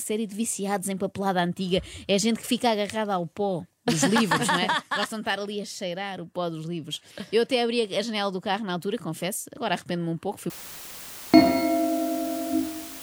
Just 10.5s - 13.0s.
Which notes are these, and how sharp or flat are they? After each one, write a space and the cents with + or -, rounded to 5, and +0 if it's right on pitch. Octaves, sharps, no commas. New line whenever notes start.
C4 +40 D#4 +30 E5 +45